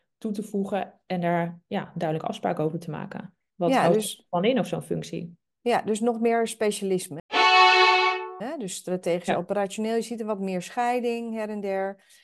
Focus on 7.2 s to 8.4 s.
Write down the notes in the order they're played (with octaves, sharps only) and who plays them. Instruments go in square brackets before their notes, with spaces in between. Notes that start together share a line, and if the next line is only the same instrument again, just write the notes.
[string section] F#4 A4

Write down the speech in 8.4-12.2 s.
Hè? Dus strategisch Ja. operationeel. Je ziet er wat meer scheiding her en der.